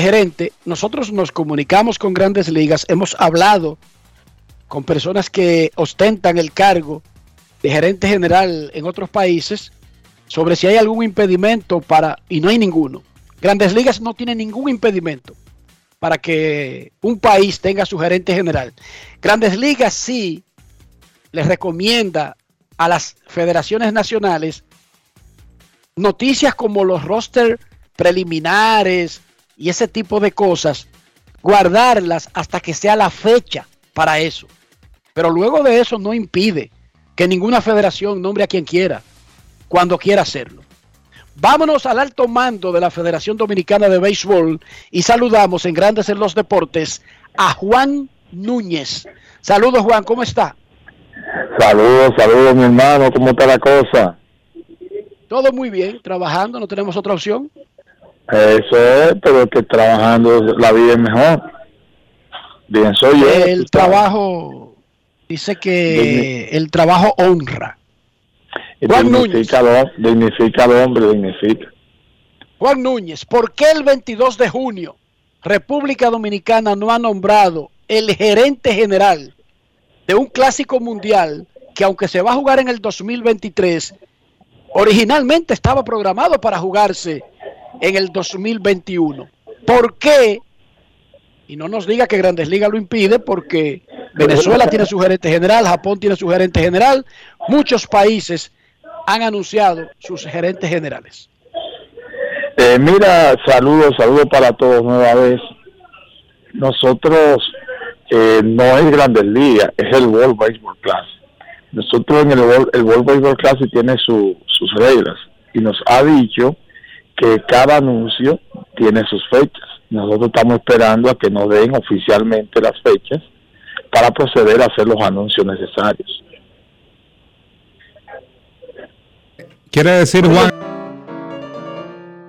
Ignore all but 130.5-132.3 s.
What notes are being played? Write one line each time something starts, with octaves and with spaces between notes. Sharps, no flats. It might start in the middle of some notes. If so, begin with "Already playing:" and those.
Already playing: E3 D5
G3 C#4 E4
C#3
E3 A#3 C#4 E4
C#3 C#5
D5
E3 A#3 D5
C#5
F3 D5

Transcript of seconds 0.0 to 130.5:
gerente. Nosotros nos comunicamos con grandes ligas, hemos hablado con personas que ostentan el cargo de gerente general en otros países sobre si hay algún impedimento para, y no hay ninguno. Grandes ligas no tiene ningún impedimento para que un país tenga su gerente general. Grandes ligas sí les recomienda a las federaciones nacionales noticias como los roster preliminares y ese tipo de cosas, guardarlas hasta que sea la fecha para eso. Pero luego de eso no impide que ninguna federación nombre a quien quiera, cuando quiera hacerlo. Vámonos al alto mando de la Federación Dominicana de Béisbol y saludamos en Grandes en los Deportes a Juan Núñez. Saludos Juan, ¿cómo está? Saludos, saludos mi hermano, ¿cómo está la cosa? Todo muy bien, trabajando, no tenemos otra opción. Eso es, pero que trabajando la vida es mejor. Bien, soy yo. El trabajo, dice que el trabajo honra. Juan dignifica, hom- dignifica al hombre, dignifica. Juan Núñez, ¿por qué el 22 de junio República Dominicana no ha nombrado el gerente general de un clásico mundial que aunque se va a jugar en el 2023, originalmente estaba programado para jugarse en el 2021? ¿Por qué? Y no nos diga que Grandes Ligas lo impide porque Venezuela tiene su gerente general, Japón tiene su gerente general, muchos países han anunciado sus gerentes generales. Eh, mira, saludos, saludos para todos nueva vez. Nosotros eh, no es Grandes Ligas, es el World Baseball Classic. Nosotros en el World, el World Baseball Classic tiene su, sus reglas y nos ha dicho que cada anuncio tiene sus fechas. Nosotros estamos esperando a que nos den oficialmente las fechas para proceder a hacer los anuncios necesarios. Quiere decir, Juan,